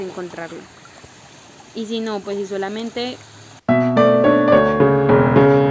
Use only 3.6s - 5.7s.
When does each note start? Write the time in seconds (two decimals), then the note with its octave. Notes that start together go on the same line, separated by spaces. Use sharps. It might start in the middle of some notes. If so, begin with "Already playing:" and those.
3.68 B2 E5
3.96 A3 D5
4.24 D4 C#5
4.48 D5
4.52 D2 C#5
4.80 C#3
5.09 E1
5.36 C#3